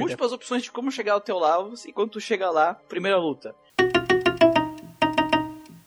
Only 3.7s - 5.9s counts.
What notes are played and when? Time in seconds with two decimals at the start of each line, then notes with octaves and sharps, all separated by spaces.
3.79 F#4
3.95 F4
4.10 F#4
4.26 F4
4.41 E4
4.56 D#4
5.02 D#4
5.18 D#4
5.33 D#4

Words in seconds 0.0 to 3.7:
múltiplas opções de como chegar ao teu Lavos, e quando tu chega lá, primeira luta.